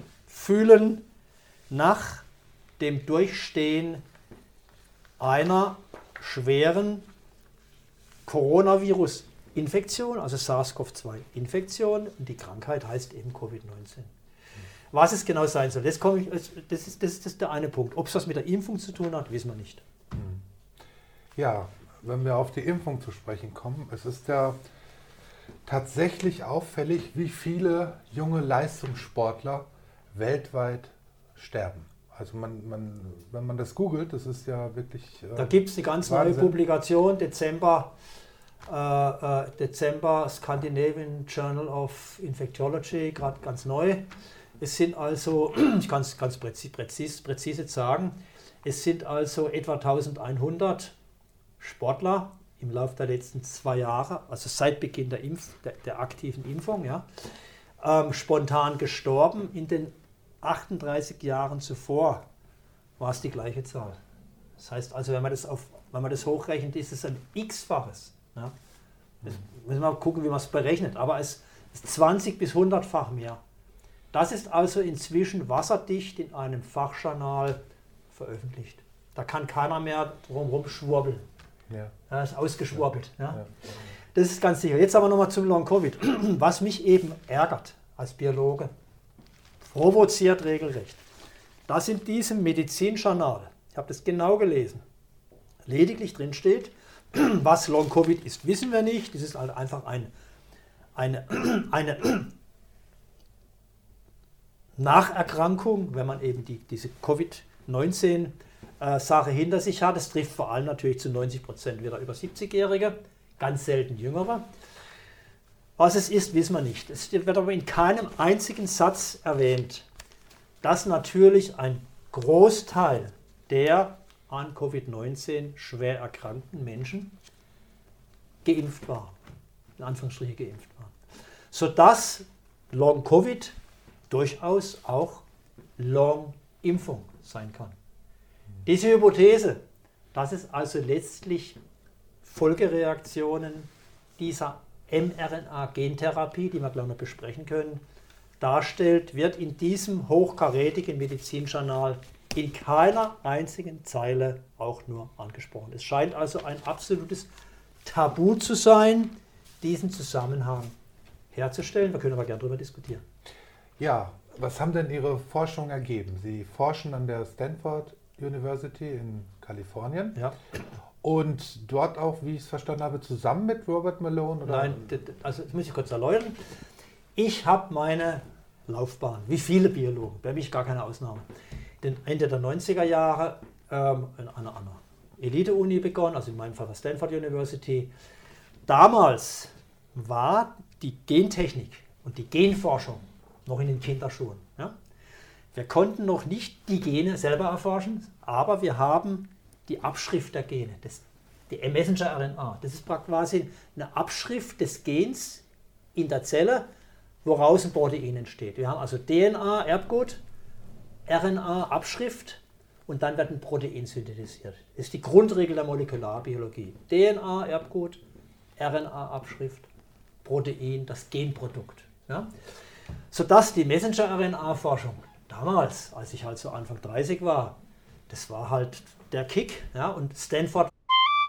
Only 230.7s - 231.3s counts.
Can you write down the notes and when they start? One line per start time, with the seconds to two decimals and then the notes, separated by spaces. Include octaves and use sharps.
230.89 C6
231.06 D6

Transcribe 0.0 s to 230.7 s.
fühlen nach dem Durchstehen einer schweren Coronavirus-Infektion, also SARS-CoV-2-Infektion. Und die Krankheit heißt eben Covid-19. Was es genau sein soll, das, ich, das, ist, das, ist, der eine Punkt. Ob es was mit der Impfung zu tun hat, wissen wir nicht. Hm. Ja, wenn wir auf die Impfung zu sprechen kommen, es ist ja tatsächlich auffällig, wie viele junge Leistungssportler weltweit sterben. Also man, man, wenn man das googelt, das ist ja wirklich. Äh, da gibt es eine ganz Wahnsinn. neue Publikation, Dezember, äh, äh, Dezember Scandinavian Journal of Infectiology, gerade ganz neu. Es sind also, ich kann es ganz präzis, präzis, präzise sagen, es sind also etwa 1100 Sportler im Laufe der letzten zwei Jahre, also seit Beginn der, Impf, der, der aktiven Impfung, ja, ähm, spontan gestorben. In den 38 Jahren zuvor war es die gleiche Zahl. Das heißt also, wenn man das, auf, wenn man das hochrechnet, ist es ein x-faches. Ja. müssen wir mal gucken, wie man es berechnet. Aber es ist 20 bis 100-fach mehr. Das ist also inzwischen wasserdicht in einem Fachjournal veröffentlicht. Da kann keiner mehr drumherum schwurbeln. Ja. Er ist ausgeschwurbelt. Ja. ja. Das ist ganz sicher. Jetzt aber nochmal zum Long-Covid. Was mich eben ärgert als Biologe, provoziert regelrecht, dass in diesem Medizinjournal, ich habe das genau gelesen, lediglich drin steht, was Long-Covid ist, wissen wir nicht. Das ist halt einfach ein, eine, eine Nacherkrankung, wenn man eben die, diese Covid-19 äh, hinter sich hat. Es trifft vor allem natürlich zu 90 Prozent wieder über 70-Jährige, ganz selten Jüngere. Was es ist, wissen wir nicht. Es wird aber in keinem einzigen Satz erwähnt, dass natürlich ein Großteil der an Covid-19 schwer erkrankten Menschen geimpft war, in Anführungsstriche geimpft waren. Sodass Long-Covid durchaus auch Long-Impfung sein kann. Diese Hypothese, dass es also letztlich Folgereaktionen dieser mRNA-Gentherapie, die wir gleich noch besprechen können, darstellt, wird in diesem hochkarätigen Medizinjournal in keiner einzigen Zeile auch nur angesprochen. Es scheint also ein absolutes Tabu zu sein, diesen Zusammenhang herzustellen. Wir können aber gerne darüber diskutieren. Ja, was haben denn Ihre Forschungen ergeben? Sie forschen an der Stanford University in Kalifornien. Ja. Und dort auch, wie ich es verstanden habe, zusammen mit Robert Malone? Oder? Nein, also das muss ich kurz erläutern. Ich habe meine Laufbahn, wie viele Biologen, bei mich gar keine Ausnahme, den Ende der 90er Jahre ähm, an einer, einer Elite-Uni begonnen, also in meinem Fall der Stanford University. Damals war die Gentechnik und die Genforschung noch in den Kinderschuhen. Ja? Wir konnten noch nicht die Gene selber erforschen, aber wir haben die Abschrift der Gene, das, die Messenger-RNA. Das ist quasi eine Abschrift des Gens in der Zelle, woraus ein Protein entsteht. Wir haben also DNA, Erbgut, RNA, Abschrift und dann wird ein Protein synthetisiert. Das ist die Grundregel der Molekularbiologie. DNA, Erbgut, RNA, Abschrift, Protein, das Genprodukt. Ja? Sodass die Messenger-RNA-Forschung damals, als ich halt so Anfang 30 war, das war halt der Kick. Ja? Und Stanford